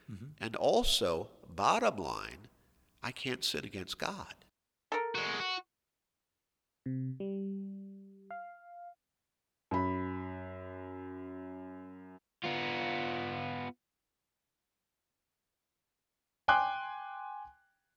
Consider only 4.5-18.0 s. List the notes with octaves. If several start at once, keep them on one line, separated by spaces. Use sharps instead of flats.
A4 A#4
G#3 F#4
F#4
C3
G3
F5
F#2 B5
B3 F4
G5 G#5 C6 D6 F#6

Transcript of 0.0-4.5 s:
Mm-hmm. And also, bottom line, I can't sin against God.